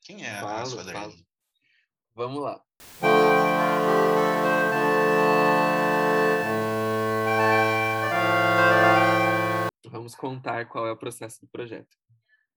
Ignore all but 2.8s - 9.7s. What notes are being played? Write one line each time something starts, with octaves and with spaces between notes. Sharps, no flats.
D3 F3 A3 G5
G5
F4
G4
A4
C5
D3 F3 A3 A5
A2 A3
G5
A5
G5
D5
A2 F3 A3 F5
C5
D5
F5
G5